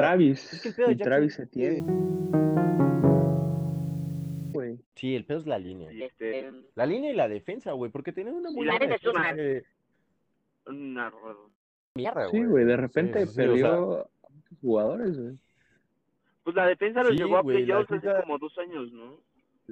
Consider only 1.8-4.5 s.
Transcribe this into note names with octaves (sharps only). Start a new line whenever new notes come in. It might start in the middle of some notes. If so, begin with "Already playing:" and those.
Already playing: F#2 D#3 E3 E4
F#3 F#4
D#3 D#4
F3 F4
C#3 C#4
F#2 C#3 E3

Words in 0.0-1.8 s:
Travis, es que el pedo de y Travis Etienne, sí.